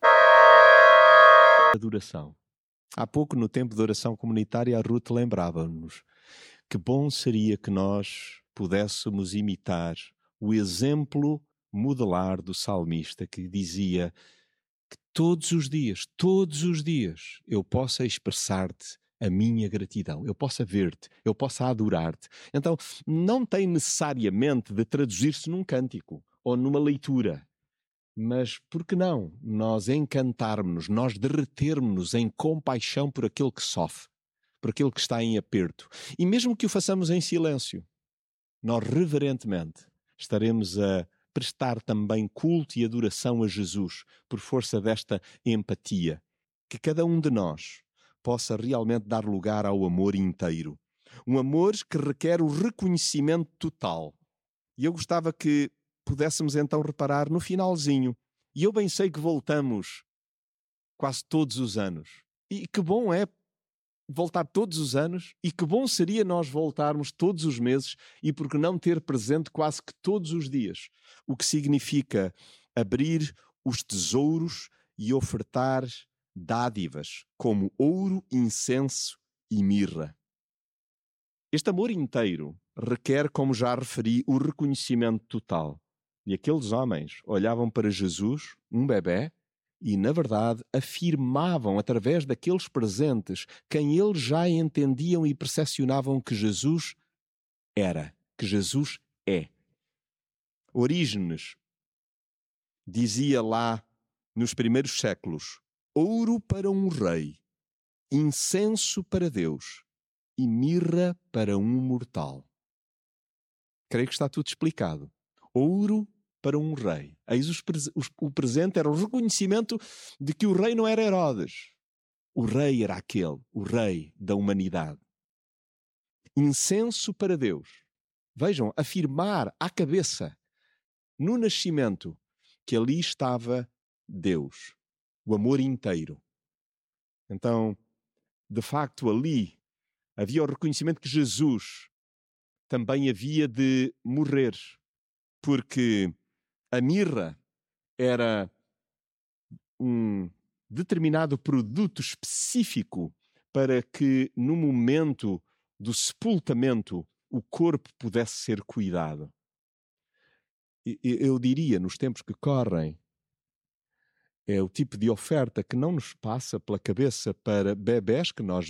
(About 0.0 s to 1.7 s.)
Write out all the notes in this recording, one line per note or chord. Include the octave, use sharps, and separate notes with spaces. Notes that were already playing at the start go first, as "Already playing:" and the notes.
A#4 C5 C#5 D#5 E5